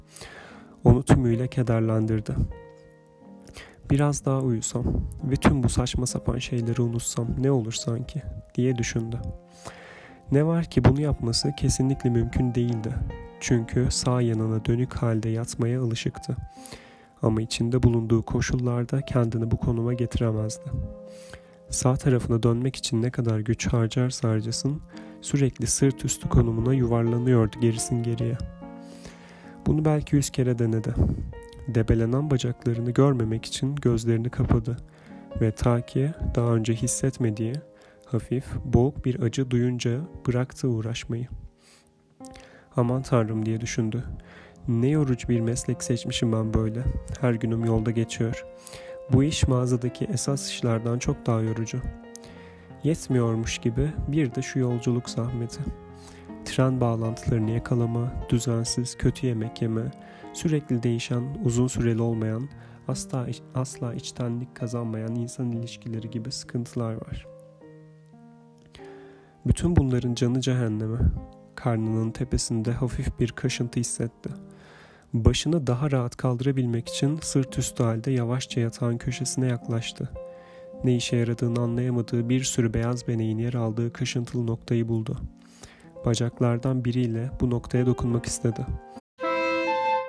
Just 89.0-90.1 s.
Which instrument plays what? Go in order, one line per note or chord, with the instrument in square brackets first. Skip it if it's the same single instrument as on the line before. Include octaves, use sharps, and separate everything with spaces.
[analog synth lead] E4 [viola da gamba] C5
[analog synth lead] A5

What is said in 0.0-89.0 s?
Onu tümüyle kederlendirdi. Biraz daha uyusam ve tüm bu saçma sapan şeyleri unutsam ne olur sanki diye düşündü. Ne var ki bunu yapması kesinlikle mümkün değildi. Çünkü sağ yanına dönük halde yatmaya alışıktı ama içinde bulunduğu koşullarda kendini bu konuma getiremezdi. Sağ tarafına dönmek için ne kadar güç harcarsa harcasın sürekli sırt üstü konumuna yuvarlanıyordu gerisin geriye. Bunu belki yüz kere denedi. Debelenen bacaklarını görmemek için gözlerini kapadı ve ta ki daha önce hissetmediği hafif, boğuk bir acı duyunca bıraktı uğraşmayı. Aman tanrım diye düşündü. Ne yorucu bir meslek seçmişim ben böyle. Her günüm yolda geçiyor. Bu iş mağazadaki esas işlerden çok daha yorucu. Yetmiyormuş gibi bir de şu yolculuk zahmeti. Tren bağlantılarını yakalama, düzensiz, kötü yemek yeme, sürekli değişen, uzun süreli olmayan, asla asla içtenlik kazanmayan insan ilişkileri gibi sıkıntılar var. Bütün bunların canı cehenneme. Karnının tepesinde hafif bir kaşıntı hissetti. Başını daha rahat kaldırabilmek için sırt üstü halde yavaşça yatağın köşesine yaklaştı. Ne işe yaradığını anlayamadığı bir sürü beyaz beneğin yer aldığı kaşıntılı noktayı buldu. Bacaklardan biriyle bu noktaya dokunmak istedi.